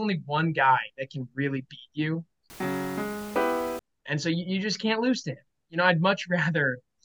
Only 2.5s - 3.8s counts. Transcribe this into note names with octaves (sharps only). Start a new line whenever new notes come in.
C#3 F#3
G#3
B3 E4 G4 B4